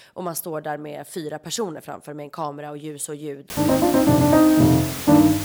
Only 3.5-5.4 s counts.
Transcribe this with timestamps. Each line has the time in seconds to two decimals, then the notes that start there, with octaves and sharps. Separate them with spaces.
3.57 G#2 D#3 D4
3.69 C4 D#4
3.82 D4 F4
3.94 C4 D#4
4.07 F2 C3 D#3 D4
4.21 D4
4.32 C4 D#4
4.57 F2 C3 D#3
5.07 G2 D#3 D4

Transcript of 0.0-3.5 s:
Och man står där med fyra personer framför med en kamera och ljus och ljud.